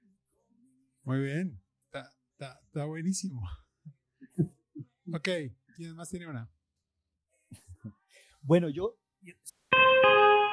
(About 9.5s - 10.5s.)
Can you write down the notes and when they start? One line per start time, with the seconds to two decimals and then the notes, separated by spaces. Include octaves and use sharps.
9.73 C5
10.04 G#4